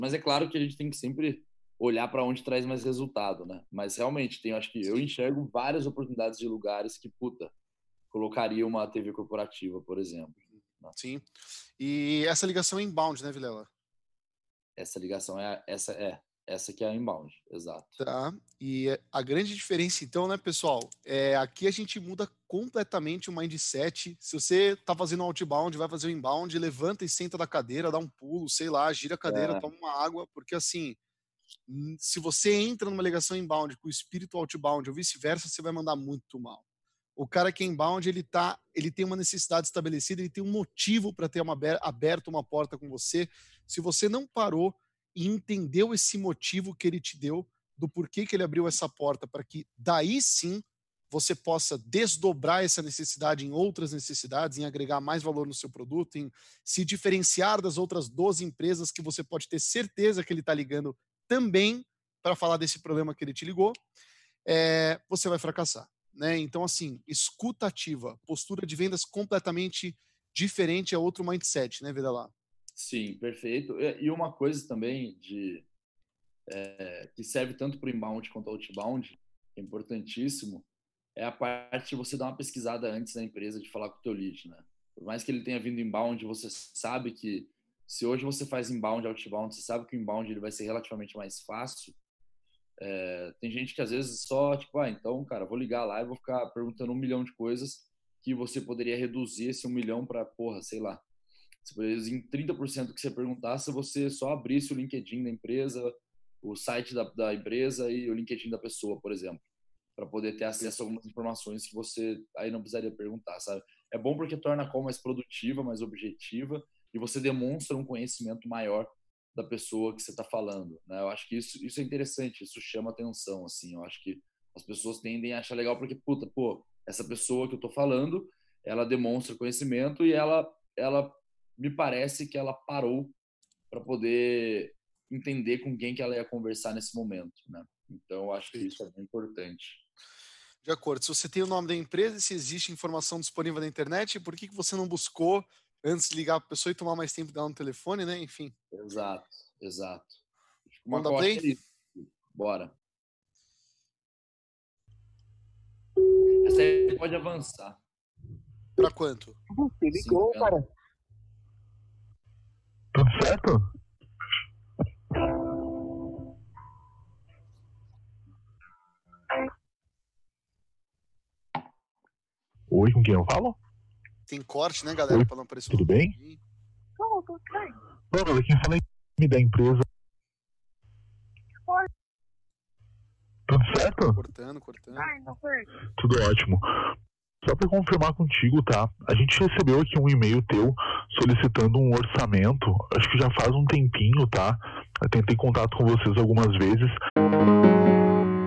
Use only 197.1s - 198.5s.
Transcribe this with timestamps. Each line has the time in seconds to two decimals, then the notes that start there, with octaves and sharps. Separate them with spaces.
197.16 G#2 D#3
197.32 D#3
197.40 G#2
197.47 G#3
197.63 F#3
197.86 F#3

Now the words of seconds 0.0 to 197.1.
Mas é claro que a gente tem que sempre olhar para onde traz mais resultado, né? Mas realmente, tem, acho que eu enxergo várias oportunidades de lugares que, puta, colocaria uma TV corporativa, por exemplo. Né? Sim. E essa ligação é inbound, né, Vilela? Essa ligação é essa é essa que é a inbound, exato. Tá. E a grande diferença, então, né, pessoal, é aqui a gente muda completamente o mindset. Se você tá fazendo um outbound, vai fazer o inbound, levanta e senta da cadeira, dá um pulo, sei lá, gira a cadeira, é. toma uma água, porque assim, se você entra numa ligação inbound com o espírito outbound ou vice-versa, você vai mandar muito mal. O cara que é inbound, ele tá, ele tem uma necessidade estabelecida, ele tem um motivo para ter uma aberto uma porta com você. Se você não parou e entendeu esse motivo que ele te deu do porquê que ele abriu essa porta para que daí sim você possa desdobrar essa necessidade em outras necessidades, em agregar mais valor no seu produto, em se diferenciar das outras 12 empresas que você pode ter certeza que ele está ligando também para falar desse problema que ele te ligou, é, você vai fracassar. Né? Então, assim, escuta ativa, postura de vendas completamente diferente é outro mindset, né, Vida lá? Sim, perfeito. E uma coisa também de é, que serve tanto para o inbound quanto outbound, é importantíssimo, é a parte de você dar uma pesquisada antes na empresa de falar com o teu lead, né? Por mais que ele tenha vindo inbound, você sabe que se hoje você faz inbound, outbound, você sabe que o inbound ele vai ser relativamente mais fácil. É, tem gente que às vezes só, tipo, ah, então, cara, vou ligar lá e vou ficar perguntando um milhão de coisas que você poderia reduzir esse um milhão para, porra, sei lá. Em 30% que você perguntasse se você só abrisse o LinkedIn da empresa, o site da, da empresa e o LinkedIn da pessoa, por exemplo, para poder ter acesso a algumas informações que você aí não precisaria perguntar, sabe? É bom porque torna a call mais produtiva, mais objetiva e você demonstra um conhecimento maior da pessoa que você está falando, né? Eu acho que isso, isso é interessante, isso chama atenção, assim. Eu acho que as pessoas tendem a achar legal porque, puta, pô, essa pessoa que eu estou falando, ela demonstra conhecimento e ela, ela me parece que ela parou para poder entender com quem que ela ia conversar nesse momento, né? Então, eu acho que isso é bem importante. De acordo. Se você tem o nome da empresa, se existe informação disponível na internet, por que, que você não buscou antes de ligar para a pessoa e tomar mais tempo dela no telefone, né? Enfim. Exato, exato. Uma Manda play? Bora. Essa aí pode avançar. Para quanto? Você ligou, cara. Tudo certo? Oi, com quem eu falo? Tem corte, né, galera? Oi, pra não aparecer tudo bem? Tudo, tudo bem. Bom, quem fala é da empresa. Oi. Tudo certo? Cortando, cortando. Ai, não foi. Tudo ótimo. Só para confirmar contigo, tá? A gente recebeu aqui um e-mail teu solicitando um orçamento. Acho que já faz um tempinho, tá? Eu tentei contato com vocês algumas vezes,